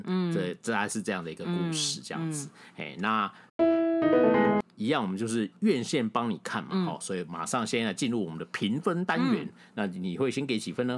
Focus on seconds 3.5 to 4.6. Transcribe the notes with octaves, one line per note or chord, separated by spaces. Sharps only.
E4
D#4
B3
A3
G#3
G#3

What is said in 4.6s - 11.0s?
一样，我们就是院线帮你看嘛，好，所以马上现在进入我们的评分单元。那你会先给几分呢？